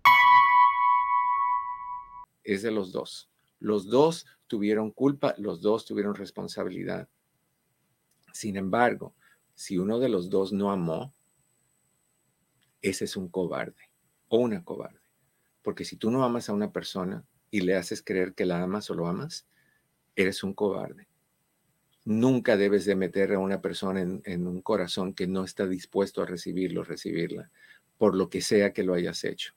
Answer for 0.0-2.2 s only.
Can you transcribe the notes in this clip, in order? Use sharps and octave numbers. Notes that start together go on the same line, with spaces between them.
B5 C#6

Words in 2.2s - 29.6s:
es de los dos. Los dos tuvieron culpa, los dos tuvieron responsabilidad. Sin embargo, si uno de los dos no amó, ese es un cobarde o una cobarde. Porque si tú no amas a una persona y le haces creer que la amas o lo amas, eres un cobarde. Nunca debes de meter a una persona en, un corazón que no está dispuesto a recibirlo, recibirla, por lo que sea que lo hayas hecho.